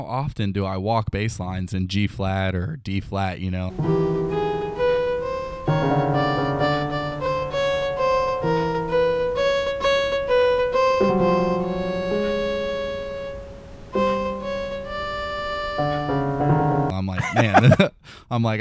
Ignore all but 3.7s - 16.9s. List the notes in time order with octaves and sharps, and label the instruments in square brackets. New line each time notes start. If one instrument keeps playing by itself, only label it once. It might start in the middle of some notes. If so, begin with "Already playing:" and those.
Already playing: [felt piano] F#3
D#3
[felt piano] E3 [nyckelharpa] G4
[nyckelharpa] G#4
B4
C5
[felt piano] D#3 [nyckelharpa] C#5
[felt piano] C#3
D3
[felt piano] D3 [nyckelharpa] D5
[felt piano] C#3
[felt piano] D3 [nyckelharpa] D5
[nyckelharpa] D5
C5
C#5
C5
[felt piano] E3 [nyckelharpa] A#4
[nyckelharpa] B4
C#5
C#5
B4
C5
[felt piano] G3
F#3
[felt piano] F3 [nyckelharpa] C5
[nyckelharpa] C#5
[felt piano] G#3
[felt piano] G3 [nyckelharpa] C5
[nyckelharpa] C#5
D5
[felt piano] D3
C#3
D3
D#3
D3
C#3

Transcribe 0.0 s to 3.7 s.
often do I walk bass lines in G flat or D flat? You know,